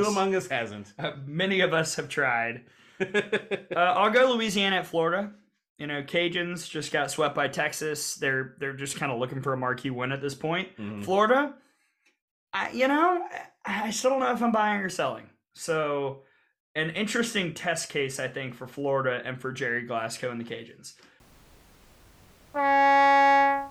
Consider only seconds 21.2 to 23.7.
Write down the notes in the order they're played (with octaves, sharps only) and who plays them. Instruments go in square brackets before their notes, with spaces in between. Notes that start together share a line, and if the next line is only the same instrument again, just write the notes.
[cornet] C#4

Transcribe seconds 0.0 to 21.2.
Who among us hasn't? Uh, many of us have tried. Uh, I'll go Louisiana at Florida. You know, Cajuns just got swept by Texas. They're they're just kind of looking for a marquee win at this point. Mhm. Florida, I you know, I still don't know if I'm buying or selling. So, an interesting test case, I think, for Florida and for Gerry Glasco and the Cajuns.